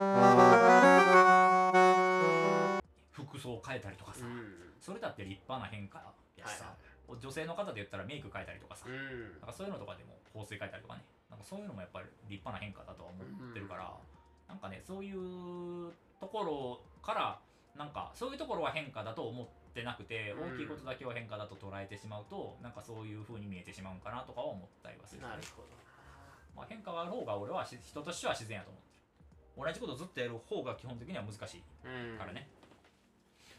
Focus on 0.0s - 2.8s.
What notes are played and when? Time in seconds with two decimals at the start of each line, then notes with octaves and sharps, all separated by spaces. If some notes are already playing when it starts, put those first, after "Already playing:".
Already playing: G3
0.14 B2
0.21 G4
0.37 F#3 G4
0.51 A#3 A#4
0.59 F#3
0.67 B3 B4
0.82 F#3 C#4 C#5
0.97 G4 G5
1.05 F#3
1.12 F#4 F#5
1.28 F#3
1.51 F#3
1.73 F#3 F#4 F#5
1.96 F#3
2.20 E3
2.43 G3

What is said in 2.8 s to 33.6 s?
服装変えたりとかさ、はいうん。それだって立派な変化やしさ、女性の方で言ったらメイク変えたりとかさ、うん。なんかそういうのとかでも香水変えたりとかね。なんかそういうのもやっぱり立派な変化だとは思ってるから、なんかねそういうところからなんかそういうところは変化だと思ってなくて、うん。大きいことだけを変化だと捉えてしまうとなんかそういう風に見えてしまうんかなとかは思ったりはする、なるほどまあ、変化がある方が俺はし人としては自然やと思ってる。同じことずっとやる方が基本的には難しいうんからね、